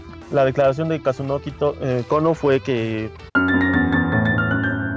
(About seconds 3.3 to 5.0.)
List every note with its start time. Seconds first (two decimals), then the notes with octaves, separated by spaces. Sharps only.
3.35 F#2 F6
3.48 A6
3.54 F#2
3.61 A#6
3.73 E2 A6
3.92 E2 A6
4.12 A2 A6
4.25 A6
4.32 A2
4.38 F6
4.51 F#2 F#6
4.64 G6
4.70 F#2